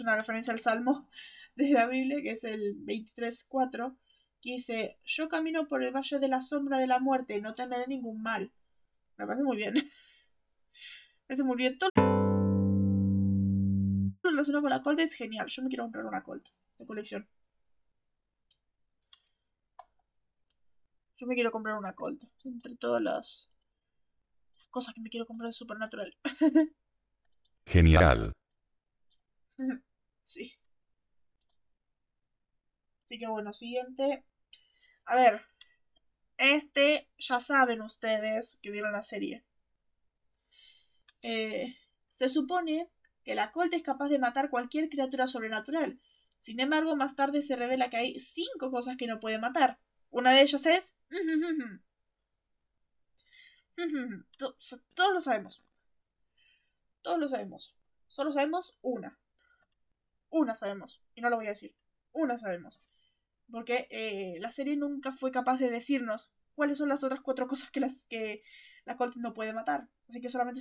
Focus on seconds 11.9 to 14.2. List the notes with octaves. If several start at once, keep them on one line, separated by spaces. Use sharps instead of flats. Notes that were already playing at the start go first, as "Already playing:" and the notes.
G2 C4 A4 B4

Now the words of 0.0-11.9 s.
una referencia al salmo de la Biblia, que es el 23.4, que dice, yo camino por el valle de la sombra de la muerte, no temeré ningún mal me parece muy bien. me parece muy bien. Todo